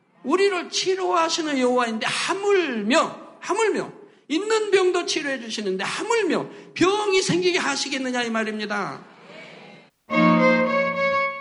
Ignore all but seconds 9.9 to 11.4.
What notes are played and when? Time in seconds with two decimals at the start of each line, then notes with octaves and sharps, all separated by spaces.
10.11 F3 A#3 D#4 C#5
10.39 C5
10.67 C#5
10.96 C#5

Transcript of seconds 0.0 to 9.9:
우리를 치료하시는 여호와인데 하물며 하물며 있는 병도 치료해 주시는데 하물며 병이 생기게 하시겠느냐 이 말입니다.